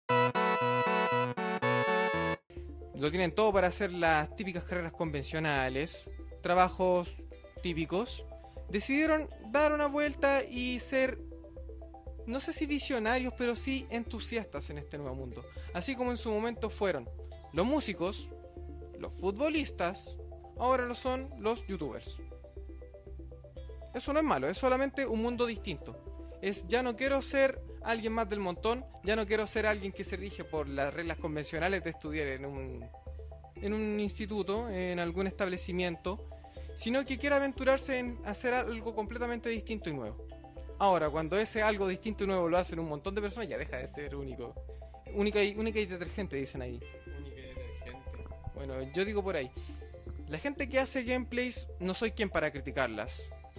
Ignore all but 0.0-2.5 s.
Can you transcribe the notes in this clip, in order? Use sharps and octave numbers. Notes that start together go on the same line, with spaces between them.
B2 B4 E5
F#3 A3 B4 E5
B2
F#3 A3
B2
F#3 A3
B2 A4 C#5
F#3 A3
E2